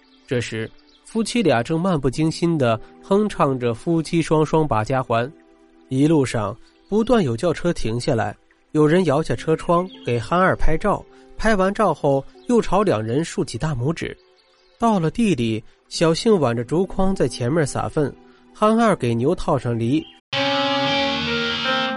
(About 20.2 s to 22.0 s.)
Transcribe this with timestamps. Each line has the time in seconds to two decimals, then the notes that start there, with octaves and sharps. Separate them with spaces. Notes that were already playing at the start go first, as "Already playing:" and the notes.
20.33 C3 C#4
20.87 A#3 G5
21.27 A#4
21.65 C4